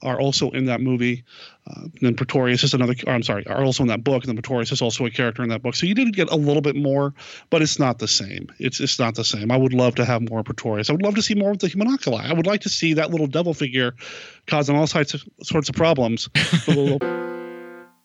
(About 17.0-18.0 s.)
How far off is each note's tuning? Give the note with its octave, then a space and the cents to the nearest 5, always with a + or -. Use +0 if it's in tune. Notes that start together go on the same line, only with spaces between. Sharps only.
F3 +0 B3 +0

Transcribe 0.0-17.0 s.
are also in that movie. Uh, then Pretorius is another. I'm sorry, are also in that book. And then Pretorius is also a character in that book. So you did get a little bit more, but it's not the same. It's it's not the same. I would love to have more Pretorius. I would love to see more of the homunculi. I would like to see that little devil figure causing all sorts of sorts of problems. the little